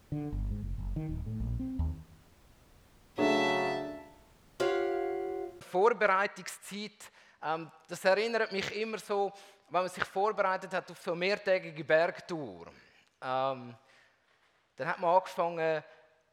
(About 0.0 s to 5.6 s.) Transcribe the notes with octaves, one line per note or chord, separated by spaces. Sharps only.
D3
G1
G#2
F#1
F#1
D#3
D1
A2
A#1
C4
D#2
C#3 F#3 A3 D4 G#4 E5 A5
F4 G4 C#5 F5 F#5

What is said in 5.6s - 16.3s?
Vorbereitungszeit, ähm, das erinnert mich immer so, wenn man sich vorbereitet hat auf so eine mehrtägige Bergtour. Ähm, dann hat man angefangen,